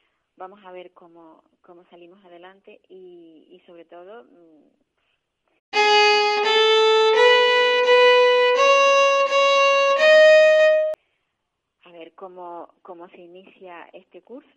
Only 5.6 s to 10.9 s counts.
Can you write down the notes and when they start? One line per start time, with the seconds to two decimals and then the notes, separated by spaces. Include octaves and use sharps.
5.74 G#4
6.45 A4
7.15 B4
7.85 B4
8.57 C#5
9.27 C#5
9.98 D#5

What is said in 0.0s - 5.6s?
Vamos a ver cómo, cómo salimos adelante y, y sobre todo mm,